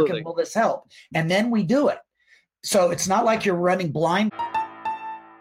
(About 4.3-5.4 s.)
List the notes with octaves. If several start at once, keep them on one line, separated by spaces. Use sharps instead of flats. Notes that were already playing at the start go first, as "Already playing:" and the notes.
Already playing: A1 A2
A#5
A5
A5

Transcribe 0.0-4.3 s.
work and will this help? And then we do it. So it's not like you're running blind.